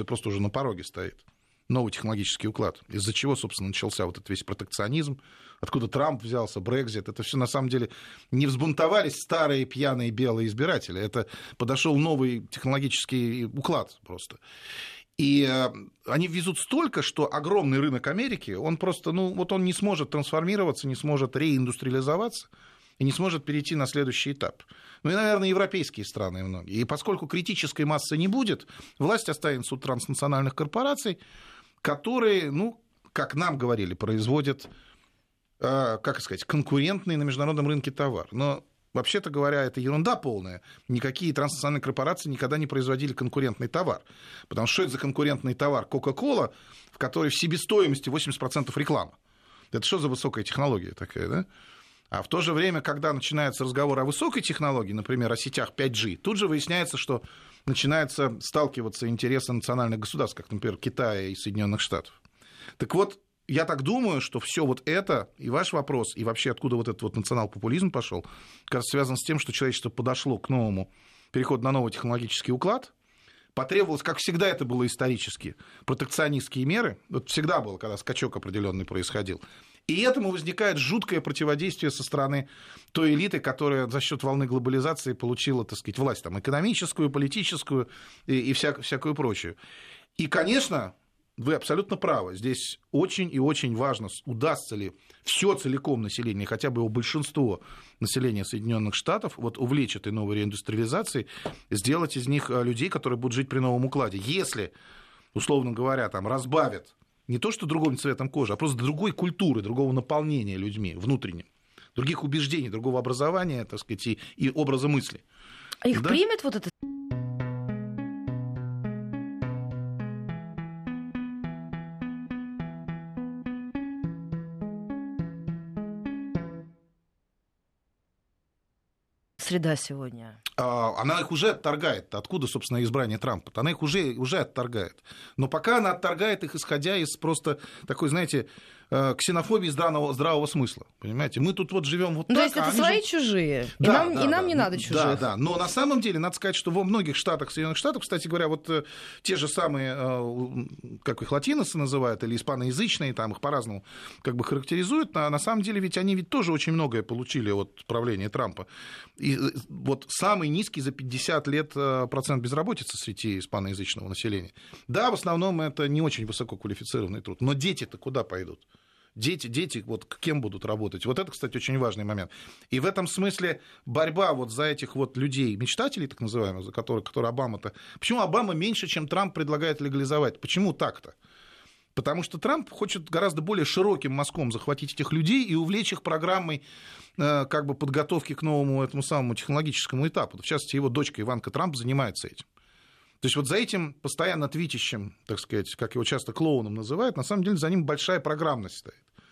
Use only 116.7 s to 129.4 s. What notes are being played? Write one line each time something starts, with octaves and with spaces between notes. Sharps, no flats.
C#4
B2
B2
G#3
C#4
B2
B2
G#3
C#4
B2
B2
G#3
E3
E3
B3
B3
E3
E3
B3
B3
E3
E3
B3
B3
C#4
E3
E3
G#3
C#4
E3
E3
G#3
C#4
E3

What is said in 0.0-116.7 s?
просто уже на пороге стоит. Новый технологический уклад. Из-за чего, собственно, начался вот этот весь протекционизм, откуда Трамп взялся, Брекзит. Это все на самом деле не взбунтовались старые пьяные белые избиратели. Это подошел новый технологический уклад просто. И э, они везут столько, что огромный рынок Америки, он просто, ну, вот он не сможет трансформироваться, не сможет реиндустриализоваться и не сможет перейти на следующий этап. Ну и, наверное, европейские страны многие. И поскольку критической массы не будет, власть останется у транснациональных корпораций, которые, ну, как нам говорили, производят, э, как сказать, конкурентный на международном рынке товар. Но Вообще-то говоря, это ерунда полная. Никакие транснациональные корпорации никогда не производили конкурентный товар. Потому что что это за конкурентный товар? Coca-Cola, в которой в себестоимости 80% реклама. Это что за высокая технология такая, да? А в то же время, когда начинается разговор о высокой технологии, например, о сетях 5G, тут же выясняется, что начинается сталкиваться интересы национальных государств, как, например, Китая и Соединенных Штатов. Так вот, я так думаю, что все вот это, и ваш вопрос, и вообще откуда вот этот вот национал-популизм пошел, кажется, связан с тем, что человечество подошло к новому переходу на новый технологический уклад, потребовалось, как всегда это было исторически, протекционистские меры, вот всегда было, когда скачок определенный происходил, И этому возникает жуткое противодействие со стороны той элиты, которая за счет волны глобализации получила, так сказать, власть там, экономическую, политическую и, и вся, всякую прочую. И, конечно, вы абсолютно правы. Здесь очень и очень важно, удастся ли все целиком население, хотя бы его большинство населения Соединенных Штатов, вот увлечь этой новой реиндустриализацией, сделать из них э, людей, которые будут жить при новом укладе. Если, условно говоря, там разбавят не то, что другим цветом кожи, а просто другой культуры, другого наполнения людьми внутренним, других убеждений, другого образования, так сказать, и, и образа мысли– а их да? примет вот эта